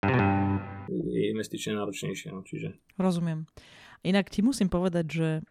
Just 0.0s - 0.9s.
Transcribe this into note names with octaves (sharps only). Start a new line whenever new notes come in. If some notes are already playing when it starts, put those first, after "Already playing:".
G2
C3
B2
G2